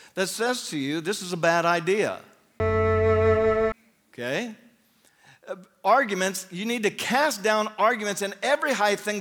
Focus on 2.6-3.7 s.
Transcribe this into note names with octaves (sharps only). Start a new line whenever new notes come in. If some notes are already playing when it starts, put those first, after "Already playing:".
Already playing: F#2 A3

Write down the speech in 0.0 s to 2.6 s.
that says to you, this is a bad idea.